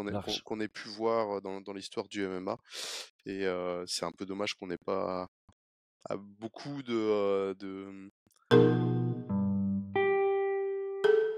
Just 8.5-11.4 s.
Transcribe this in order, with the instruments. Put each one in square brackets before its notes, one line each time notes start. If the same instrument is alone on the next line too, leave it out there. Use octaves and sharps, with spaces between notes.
[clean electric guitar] B2 F3 [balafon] D#4 G#4 A#4
[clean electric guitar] G2
G4
[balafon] G#4 A4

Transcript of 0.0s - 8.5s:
qu'on ait, pu voir dans, dans l'histoire du MMA et euh, c'est un peu dommage qu'on n'ait pas à beaucoup de de,